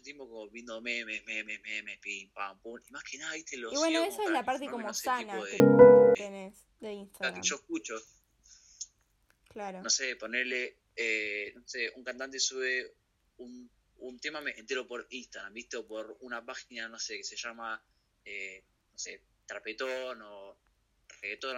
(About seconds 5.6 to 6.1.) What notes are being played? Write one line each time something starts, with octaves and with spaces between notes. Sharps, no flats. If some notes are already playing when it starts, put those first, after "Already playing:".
Already playing: C#3 G#3 B3 A#4
B4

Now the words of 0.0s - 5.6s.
tiempo como viendo memes, memes, memes, pim, pam, pum, y más que nada, viste, los Y bueno, eso es la parte como sana que